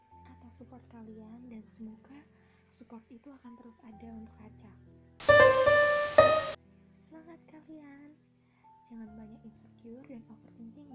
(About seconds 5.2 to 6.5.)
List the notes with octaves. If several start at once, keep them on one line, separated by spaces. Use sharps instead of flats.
D5
C5
D5
D#5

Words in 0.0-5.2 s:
atas support kalian dan semoga support itu akan terus ada untuk Aca.